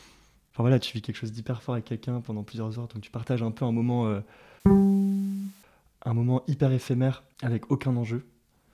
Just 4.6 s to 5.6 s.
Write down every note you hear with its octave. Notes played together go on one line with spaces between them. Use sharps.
G3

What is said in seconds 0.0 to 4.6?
Enfin voilà, tu vis quelque chose d'hyper fort avec quelqu'un pendant plusieurs heures, donc tu partages un peu un moment, euh,